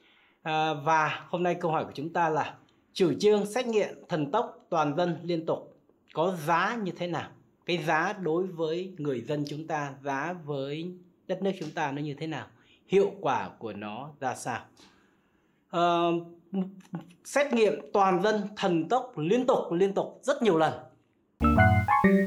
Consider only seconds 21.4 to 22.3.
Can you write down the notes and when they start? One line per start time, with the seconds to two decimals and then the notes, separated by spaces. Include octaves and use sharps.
21.41 D2 A#3 D4 E6
21.56 F#2 A2 E5 F#5 F#6 C7
21.88 G#5 A5 C6 C#6
22.04 F#3 G3 D5 A#6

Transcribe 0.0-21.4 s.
à, và hôm nay câu hỏi của chúng ta là chủ trương xét nghiệm thần tốc toàn dân liên tục có giá như thế nào? Cái giá đối với người dân chúng ta giá với đất nước chúng ta nó như thế nào? Hiệu quả của nó ra sao? À, xét nghiệm toàn dân thần tốc liên tục liên tục rất nhiều lần